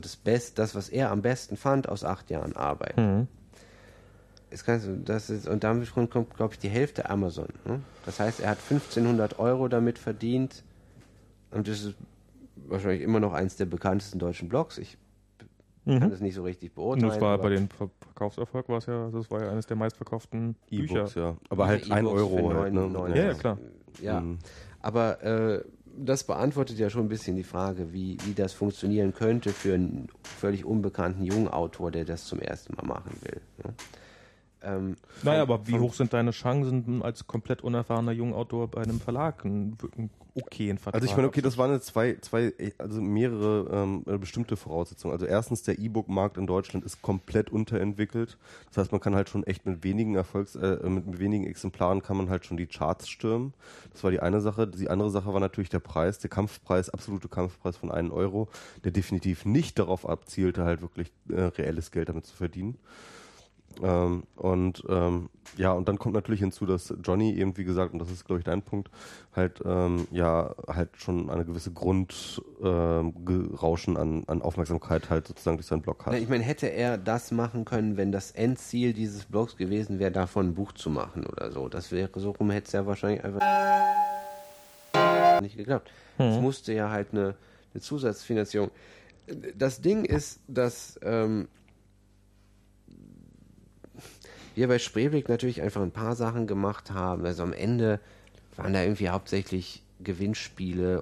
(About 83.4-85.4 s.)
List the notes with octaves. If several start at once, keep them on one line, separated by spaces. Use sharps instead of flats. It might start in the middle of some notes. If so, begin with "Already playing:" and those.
Already playing: G3 G#5
F3 G#3 G5
F5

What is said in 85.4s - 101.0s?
nicht geklappt. Es musste ja halt eine, eine Zusatzfinanzierung. Das Ding ist, dass ähm, wir bei Spreeblick natürlich einfach ein paar Sachen gemacht haben. Also am Ende waren da irgendwie hauptsächlich Gewinnspiele